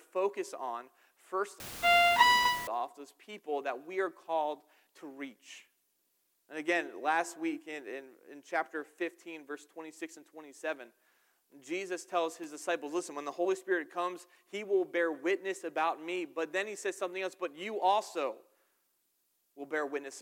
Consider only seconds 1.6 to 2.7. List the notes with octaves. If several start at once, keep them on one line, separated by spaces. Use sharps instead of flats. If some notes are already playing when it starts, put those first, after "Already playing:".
F5
B5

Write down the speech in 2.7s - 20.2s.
off those people that we are called to reach and again, last week in, in, in chapter 15, verse 26 and 27, Jesus tells his disciples, listen, when the Holy Spirit comes, he will bear witness about me. But then he says something else, but you also will bear witness